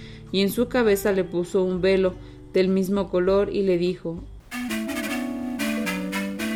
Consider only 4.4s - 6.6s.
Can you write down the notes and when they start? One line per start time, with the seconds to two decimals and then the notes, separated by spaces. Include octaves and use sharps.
4.52 B3
4.69 A3 E4
4.88 C#4 D4
4.95 B3
5.03 A3
5.06 B3 C#4
5.59 A3 D4
5.77 B3
5.86 F#3
5.94 D4
6.12 G3
6.39 A3 E4